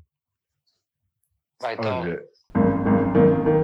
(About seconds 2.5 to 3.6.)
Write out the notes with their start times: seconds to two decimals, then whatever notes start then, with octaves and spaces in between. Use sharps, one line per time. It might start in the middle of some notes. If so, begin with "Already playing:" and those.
2.55 G#1 F#2 D#3 A#3
2.85 G#1 F#2 D#3 A#3
3.15 G#1 F#2 D#3 A#3
3.46 D#3 A#3